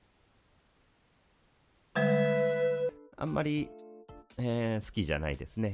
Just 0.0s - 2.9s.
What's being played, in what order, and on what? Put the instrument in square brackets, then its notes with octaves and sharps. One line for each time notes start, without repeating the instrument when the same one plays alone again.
[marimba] D3 G3 G#3 [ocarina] B4 [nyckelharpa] E5